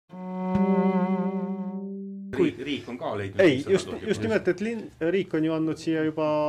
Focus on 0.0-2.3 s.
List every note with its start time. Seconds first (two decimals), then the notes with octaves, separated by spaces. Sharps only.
0.14 F#3
0.55 G3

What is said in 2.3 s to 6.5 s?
riik, riik on ka leidnud ei, just, just nimelt, et linn, riik on ju andnud siia juba